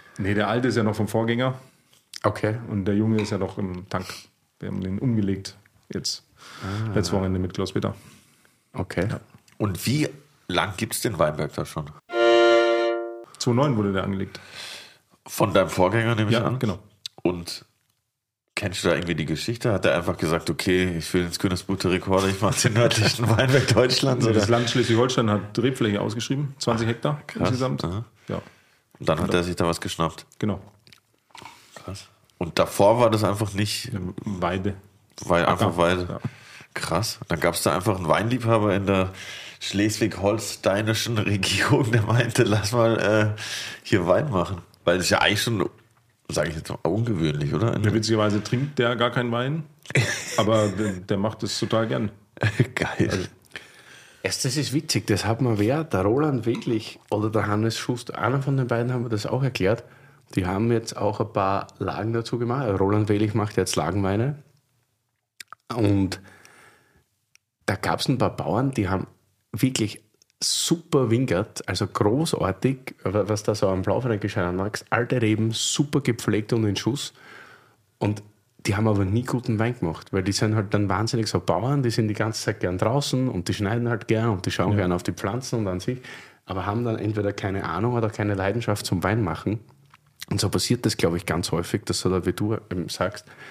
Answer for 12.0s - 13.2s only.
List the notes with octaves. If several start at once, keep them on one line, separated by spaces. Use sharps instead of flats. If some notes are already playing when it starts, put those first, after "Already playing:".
F4 A#4 D5